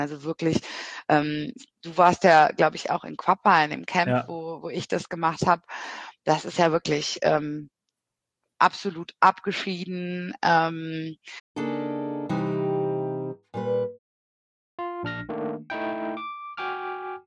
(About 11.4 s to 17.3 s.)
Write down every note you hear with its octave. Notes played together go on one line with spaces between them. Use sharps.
C#3 A#3 D4 D#4 G#4 A4
C3 E3 G3 C4 D#4 G4
A#2 G3 B4
F4
A#1 D4 F6 A#6
D#3 A3 A#3 D4
A3 D#4 E4 G5
D6
F#4 G5 G#5 D6 F6